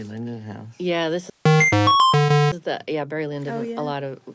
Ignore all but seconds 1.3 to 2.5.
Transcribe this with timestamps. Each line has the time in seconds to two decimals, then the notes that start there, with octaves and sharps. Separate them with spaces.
1.45 D#3
1.60 C7
1.72 G#2
1.87 C#6
2.00 C6
2.14 D3
2.30 D3